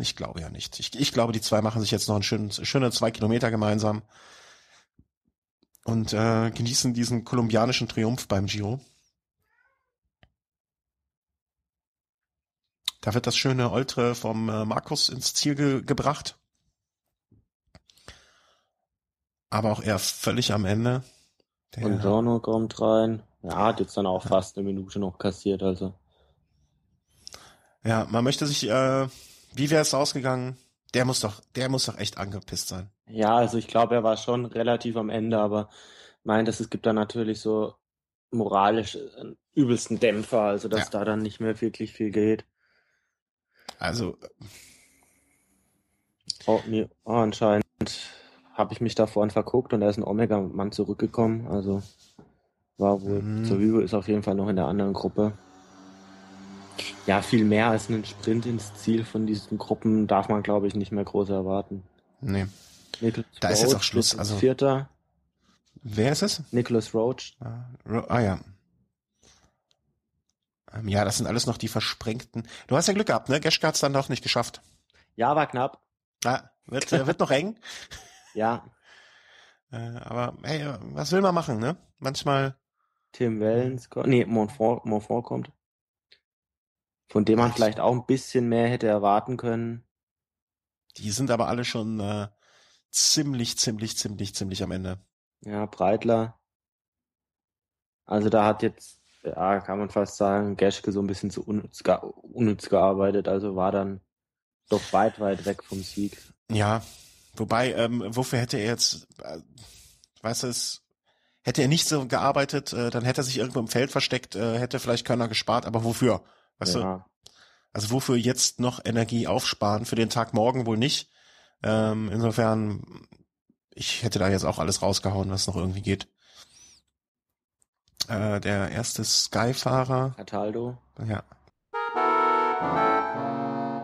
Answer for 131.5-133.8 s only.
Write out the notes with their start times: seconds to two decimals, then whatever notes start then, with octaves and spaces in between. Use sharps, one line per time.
131.74 G#4 A#4
131.95 B3 E4 F#4 A4 A#4
132.61 F2 C#3 E3 F#3 B3 D4
132.75 A3 C#4 E4 A4 G5
133.14 A#2 C#3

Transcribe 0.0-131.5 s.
Ich glaube ja nicht. Ich, ich glaube, die zwei machen sich jetzt noch einen schönen, schöne zwei Kilometer gemeinsam und äh, genießen diesen kolumbianischen Triumph beim Giro. Da wird das schöne Oltre vom äh, Markus ins Ziel ge gebracht. Aber auch er völlig am Ende. Der und Giorno kommt rein. Ja, hat jetzt dann auch fast eine Minute noch kassiert, also. Ja, man möchte sich, äh, wie wäre es ausgegangen? Der muss doch, der muss doch echt angepisst sein. Ja, also ich glaube, er war schon relativ am Ende, aber meint, dass es gibt da natürlich so moralisch einen übelsten Dämpfer, also dass ja. da dann nicht mehr wirklich viel geht. Also oh, nee, oh, anscheinend habe ich mich da vorhin verguckt und da ist ein Omega-Mann zurückgekommen, also war wohl, mhm. zur Übel ist auf jeden Fall noch in der anderen Gruppe. Ja, viel mehr als einen Sprint ins Ziel von diesen Gruppen darf man, glaube ich, nicht mehr groß erwarten. Nee. Nicholas da Roach ist jetzt auch Schluss. Also Vierter. Wer ist es? Nicholas Roach. Ah, ah ja. Ähm, ja, das sind alles noch die versprengten. Du hast ja Glück gehabt, ne? Geschke hat's dann doch nicht geschafft. Ja, war knapp. Ah, wird, äh, wird noch eng. ja. Äh, aber hey, was will man machen, ne? Manchmal. Tim Wellens, nee, Montfort, Montfort kommt von dem man vielleicht auch ein bisschen mehr hätte erwarten können. Die sind aber alle schon äh, ziemlich, ziemlich, ziemlich, ziemlich am Ende. Ja, Breitler. Also da hat jetzt, ja, kann man fast sagen, Geschke so ein bisschen zu unnütz, unnütz gearbeitet. Also war dann Doch weit, weit weg vom Sieg. Ja, wobei, ähm, wofür hätte er jetzt, äh, weißt du, es, hätte er nicht so gearbeitet, äh, dann hätte er sich irgendwo im Feld versteckt, äh, hätte vielleicht Körner gespart, aber wofür? Weißt ja. du? Also wofür jetzt noch Energie aufsparen? Für den Tag morgen wohl nicht. Ähm, insofern, ich hätte da jetzt auch alles rausgehauen, was noch irgendwie geht. Äh, der erste Sky-Fahrer. Cataldo. Ja,